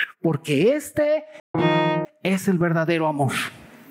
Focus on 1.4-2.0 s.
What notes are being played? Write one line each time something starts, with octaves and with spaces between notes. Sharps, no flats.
E3
D#3 F3 D#4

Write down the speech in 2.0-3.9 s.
es el verdadero amor.